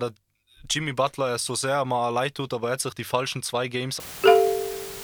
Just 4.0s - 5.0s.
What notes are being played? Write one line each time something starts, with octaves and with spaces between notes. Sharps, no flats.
G4 A4 F5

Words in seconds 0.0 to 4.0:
der Jimmy Butler so sehr mal leid tut, aber er hat sich die falschen zwei Games